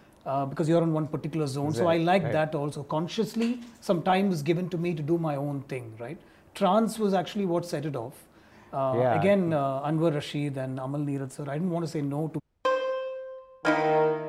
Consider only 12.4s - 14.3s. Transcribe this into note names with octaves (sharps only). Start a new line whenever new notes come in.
C5
D#3 A#3 D#4 E4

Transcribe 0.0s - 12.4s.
uh, because you're in one particular zone. So I like right. that also. Consciously some time was given to me to do my own thing right trance was actually what set it off uh, Yeah. again uh, Anwar Rasheed and Amal Neerad sir I didn't want to say no to